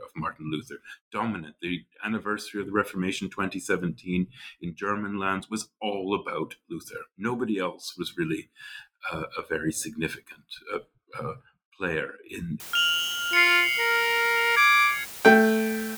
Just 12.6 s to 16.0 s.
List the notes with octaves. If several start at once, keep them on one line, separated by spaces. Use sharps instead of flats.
F6 F7 F#7
F4 C7 C#7
A#4
D6 G#6
A3 G5